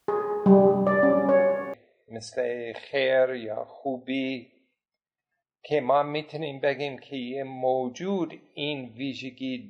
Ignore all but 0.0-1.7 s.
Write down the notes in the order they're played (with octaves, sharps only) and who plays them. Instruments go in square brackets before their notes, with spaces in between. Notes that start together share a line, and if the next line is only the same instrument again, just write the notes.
[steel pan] G#4
G3
D5
C#4
C#5